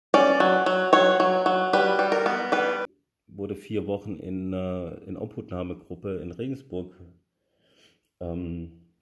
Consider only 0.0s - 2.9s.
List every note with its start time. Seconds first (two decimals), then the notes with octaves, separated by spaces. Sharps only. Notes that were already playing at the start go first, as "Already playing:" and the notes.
0.14 C#4 D5
0.40 F#3
0.66 F#3
0.93 F#3 C#5
1.20 F#3
1.46 F#3
1.73 G3 B4
1.99 G3
2.12 A#4
2.26 B3
2.52 G3 B4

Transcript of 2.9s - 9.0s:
wurde vier Wochen in, äh, in Obhutnahmegruppe in Regensburg ähm,